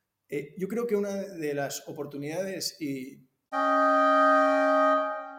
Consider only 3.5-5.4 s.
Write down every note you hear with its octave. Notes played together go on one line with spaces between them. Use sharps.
C#4 D#5 G5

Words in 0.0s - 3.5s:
Eh, yo creo que una de las oportunidades, y,